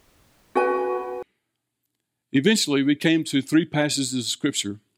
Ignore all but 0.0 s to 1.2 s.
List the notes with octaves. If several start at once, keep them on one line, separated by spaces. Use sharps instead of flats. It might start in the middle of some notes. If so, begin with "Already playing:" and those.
F#4 B4 G#5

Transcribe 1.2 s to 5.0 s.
Eventually, we came to three passages of Scripture